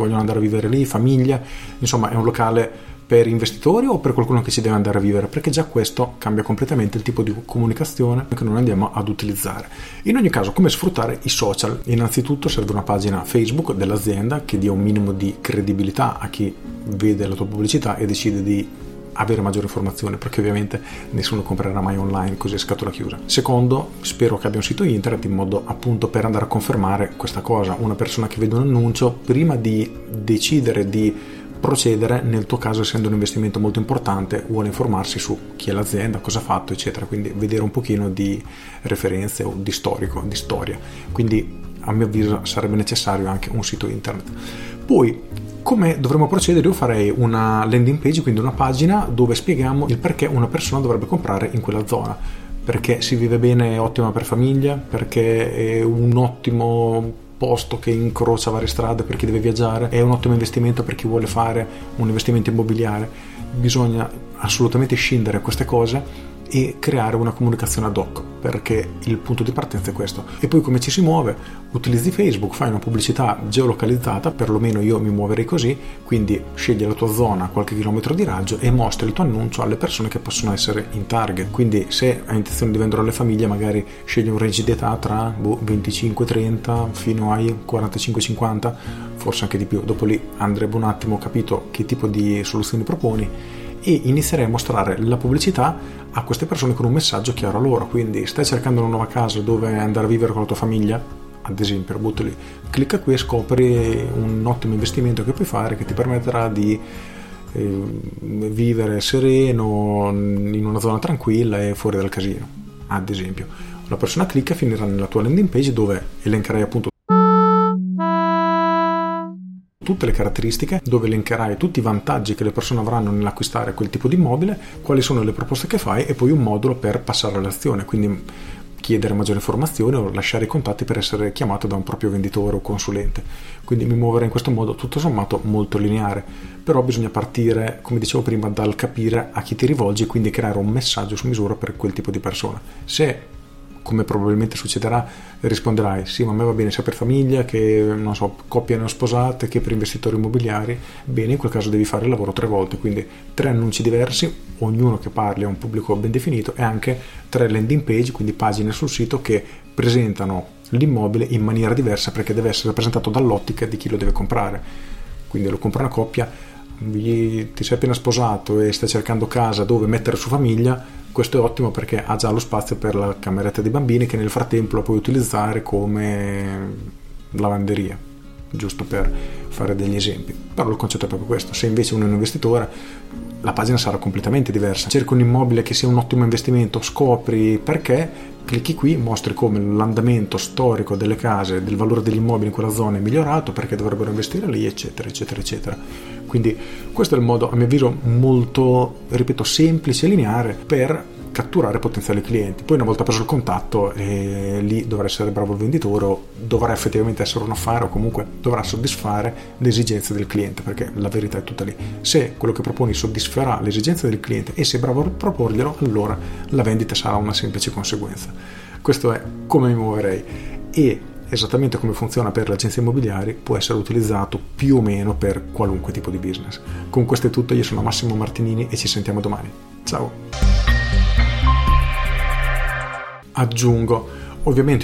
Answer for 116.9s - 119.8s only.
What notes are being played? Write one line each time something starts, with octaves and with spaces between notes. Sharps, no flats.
F#3 A4
E4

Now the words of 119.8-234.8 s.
tutte le caratteristiche, dove elencherai tutti i vantaggi che le persone avranno nell'acquistare quel tipo di immobile, quali sono le proposte che fai e poi un modulo per passare all'azione, quindi chiedere maggiore informazione o lasciare i contatti per essere chiamato da un proprio venditore o consulente. Quindi mi muoverei in questo modo tutto sommato molto lineare, però bisogna partire, come dicevo prima, dal capire a chi ti rivolgi e quindi creare un messaggio su misura per quel tipo di persona. Se come probabilmente succederà, risponderai sì, ma a me va bene sia per famiglia che, non so, coppie non sposate che per investitori immobiliari. Bene, in quel caso devi fare il lavoro tre volte, quindi tre annunci diversi, ognuno che parli a un pubblico ben definito e anche tre landing page, quindi pagine sul sito che presentano l'immobile in maniera diversa perché deve essere presentato dall'ottica di chi lo deve comprare. Quindi lo compra una coppia, ti sei appena sposato e stai cercando casa dove mettere su famiglia, questo è ottimo perché ha già lo spazio per la cameretta dei bambini che nel frattempo la puoi utilizzare come lavanderia, giusto per fare degli esempi. Però il concetto è proprio questo. Se invece uno è un investitore, la pagina sarà completamente diversa. Cerca un immobile che sia un ottimo investimento, scopri perché, clicchi qui, mostri come l'andamento storico delle case, del valore degli immobili in quella zona è migliorato, perché dovrebbero investire lì, eccetera, eccetera, eccetera. Quindi questo è il modo, a mio avviso, molto, ripeto, semplice e lineare per catturare potenziali clienti. Poi una volta preso il contatto, eh, lì dovrà essere bravo il venditore o dovrà effettivamente essere un affare o comunque dovrà soddisfare le esigenze del cliente, perché la verità è tutta lì. Se quello che proponi soddisferà le esigenze del cliente e sei bravo a proporglielo, allora la vendita sarà una semplice conseguenza. Questo è come mi muoverei e esattamente come funziona per le agenzie immobiliari, può essere utilizzato più o meno per qualunque tipo di business. Con questo è tutto, io sono Massimo Martinini e ci sentiamo domani. Ciao! Aggiungo, ovviamente